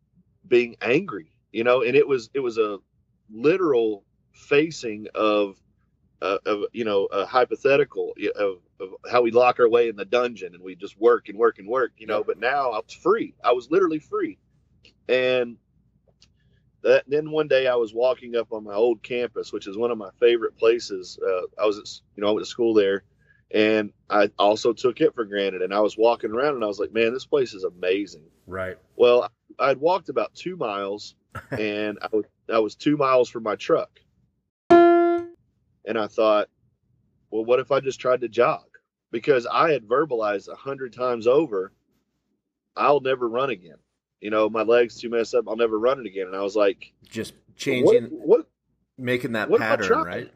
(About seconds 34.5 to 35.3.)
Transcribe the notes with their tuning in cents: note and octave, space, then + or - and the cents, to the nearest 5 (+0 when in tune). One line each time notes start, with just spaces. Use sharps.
F4 -30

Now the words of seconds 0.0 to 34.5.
being angry. You know, and it was it was a literal facing of uh, of you know a hypothetical of, of how we lock our way in the dungeon and we just work and work and work you know Yep. but now i was free. I was literally free. And that, then one day i was walking up on my old campus which is one of my favorite places. Uh, i was at, you know i went to school there and i also took it for granted. And i was walking around and i was like man this place is amazing. Right. well, I'd walked about two miles, and I was I was two miles from my truck,